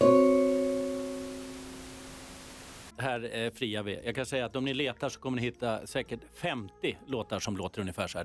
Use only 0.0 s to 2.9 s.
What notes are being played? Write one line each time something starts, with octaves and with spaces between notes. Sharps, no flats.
C4 F#4 C5 C#5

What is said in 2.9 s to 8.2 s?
Här eh, friar vi. Jag kan säga att om ni letar så kommer ni hitta säkert 50 låtar som låter ungefär så här.